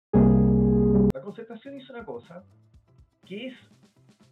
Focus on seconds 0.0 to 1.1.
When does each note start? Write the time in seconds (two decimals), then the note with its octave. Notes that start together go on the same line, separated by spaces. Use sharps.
0.13 C2 C3 G3 A#3 G#4
0.93 C3 G3